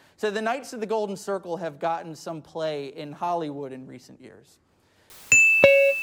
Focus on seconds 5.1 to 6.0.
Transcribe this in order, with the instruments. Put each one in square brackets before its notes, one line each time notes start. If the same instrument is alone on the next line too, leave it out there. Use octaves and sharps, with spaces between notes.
[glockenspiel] E7
[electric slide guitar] C#5